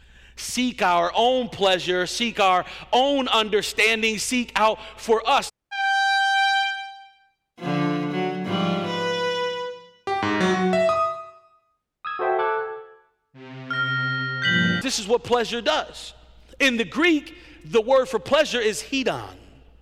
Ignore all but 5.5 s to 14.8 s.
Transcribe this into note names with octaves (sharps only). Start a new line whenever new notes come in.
G5
D3 F3
F#3
G#2 F3 G3
B4
G4
G#2
F#3
F#4
E5
D#6
D#6 E6 G#6
F#4 A4 C5 E5 G5
A4 D6 F#6 G#6
C3
F6 A#6
G2 A#2 F3 G6 B6 F#7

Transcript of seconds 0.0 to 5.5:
seek our own pleasure, seek our own understanding, seek out for us.